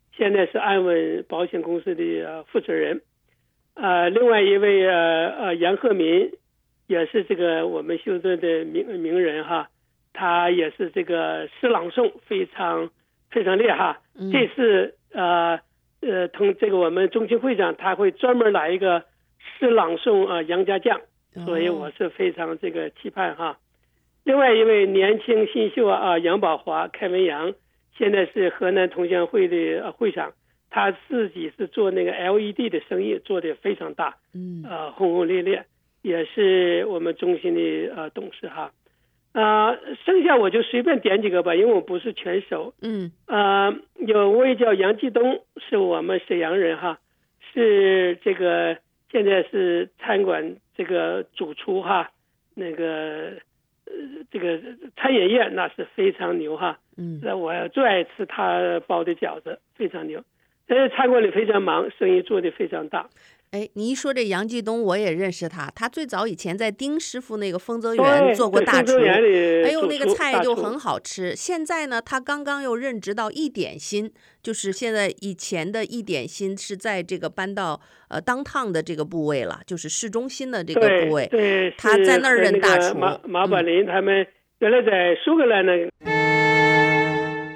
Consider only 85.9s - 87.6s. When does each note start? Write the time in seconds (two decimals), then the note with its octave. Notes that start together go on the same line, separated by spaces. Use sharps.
86.05 D#3 A4